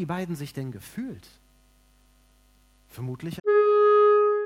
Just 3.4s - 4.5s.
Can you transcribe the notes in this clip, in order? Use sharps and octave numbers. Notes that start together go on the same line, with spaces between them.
G#4